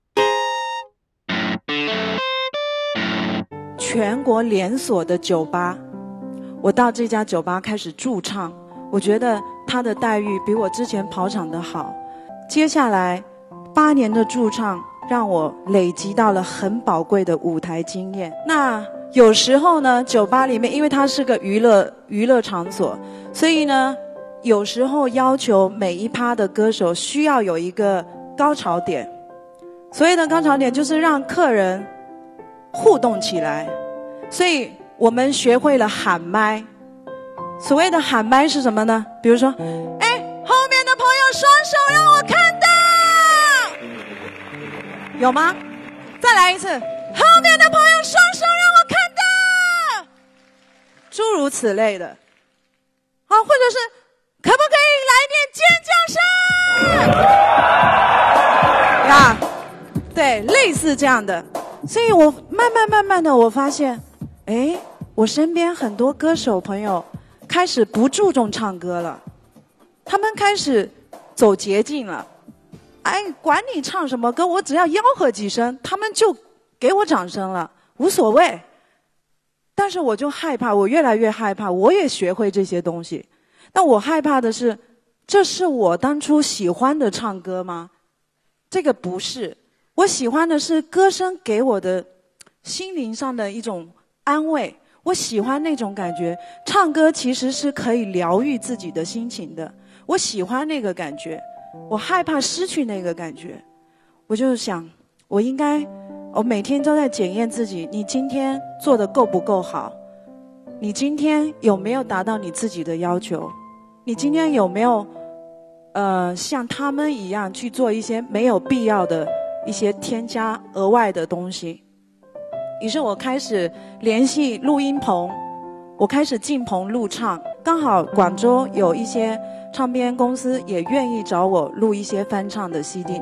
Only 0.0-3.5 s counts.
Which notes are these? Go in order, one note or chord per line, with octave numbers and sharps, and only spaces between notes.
G#4 C5 A#5
F#2 A2
D3
F#2 A3
C5
D5
F#2 A2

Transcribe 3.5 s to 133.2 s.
全国连锁的酒吧。我到这家酒吧开始驻唱，我觉得他的待遇比我之前跑场的好。接下来八年的驻唱，让我累积到了很宝贵的舞台经验。那。有时候呢，酒吧里面因为它是个娱乐娱乐场所，所以呢，有时候要求每一趴的歌手需要有一个高潮点。所以呢高潮点就是让客人互动起来，所以我们学会了喊麦。所谓的喊麦是什么呢？比如说，哎，后面的朋友双手让我看到，有吗？再来一次，后面的朋友双手让我看到。诸如此类的，啊，或者是可不可以来点尖叫声？啊，对，类似这样的。所以我慢慢慢慢的，我发现，哎，我身边很多歌手朋友开始不注重唱歌了，他们开始走捷径了。哎，管你唱什么歌，我只要吆喝几声，他们就给我掌声了，无所谓。但是我就害怕，我越来越害怕。我也学会这些东西，但我害怕的是，这是我当初喜欢的唱歌吗？这个不是，我喜欢的是歌声给我的心灵上的一种安慰。我喜欢那种感觉，唱歌其实是可以疗愈自己的心情的。我喜欢那个感觉，我害怕失去那个感觉。我就想，我应该，我每天都在检验自己：你今天做的够不够好？你今天有没有达到你自己的要求？你今天有没有，呃，像他们一样去做一些没有必要的一些添加额外的东西？于是我开始联系录音棚，我开始进棚录唱。刚好广州有一些 唱片公司也愿意找我录一些翻唱的 CD。